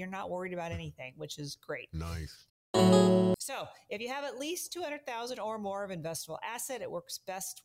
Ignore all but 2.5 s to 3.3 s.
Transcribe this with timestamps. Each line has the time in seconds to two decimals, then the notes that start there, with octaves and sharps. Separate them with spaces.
2.74 A2 F#3 F#4
2.93 G#4